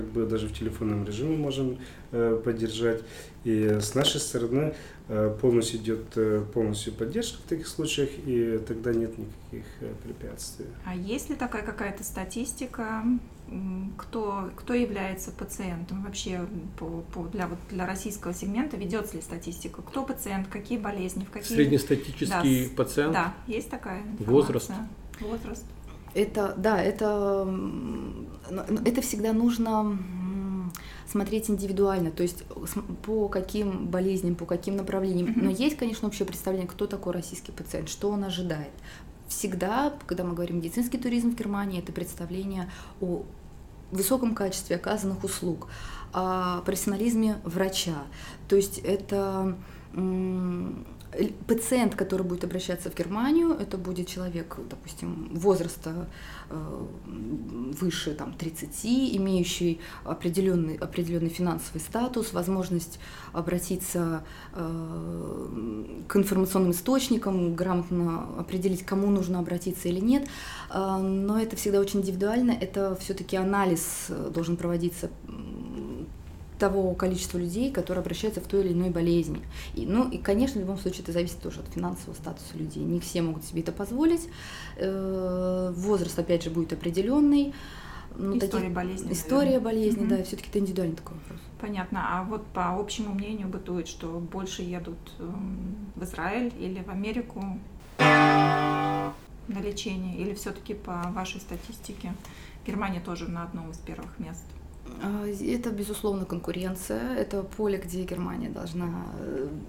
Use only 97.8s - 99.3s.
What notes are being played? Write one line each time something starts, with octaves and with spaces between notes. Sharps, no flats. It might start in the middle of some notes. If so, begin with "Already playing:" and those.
G2 D3 B3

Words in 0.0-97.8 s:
бы даже в телефонном режиме можем э, поддержать. И с нашей стороны э, полностью идет э, полностью поддержка в таких случаях, и тогда нет никаких э, препятствий. А есть ли такая какая-то статистика, кто, кто является пациентом вообще по, по, для, вот, для российского сегмента? Ведется ли статистика? Кто пациент, какие болезни, в какие... Среднестатистический да, пациент? Да, есть такая информация. Возраст? Возраст. Это, да, это, это всегда нужно смотреть индивидуально, то есть по каким болезням, по каким направлениям. Но есть, конечно, общее представление, кто такой российский пациент, что он ожидает. Всегда, когда мы говорим медицинский туризм в Германии, это представление о высоком качестве оказанных услуг, о профессионализме врача. То есть это пациент, который будет обращаться в Германию, это будет человек, допустим, возраста э, выше там, 30, имеющий определенный, определенный финансовый статус, возможность обратиться э, к информационным источникам, грамотно определить, кому нужно обратиться или нет. Э, но это всегда очень индивидуально, это все-таки анализ должен проводиться того количества людей, которые обращаются в той или иной болезни. И, ну и, конечно, в любом случае это зависит тоже от финансового статуса людей. Не все могут себе это позволить. Э, возраст, опять же, будет определенный. Ну, история таких, болезни. История наверное. болезни, угу. да, все-таки это индивидуальный такой вопрос. Понятно. А вот по общему мнению бытует, что больше едут эм, в Израиль или в Америку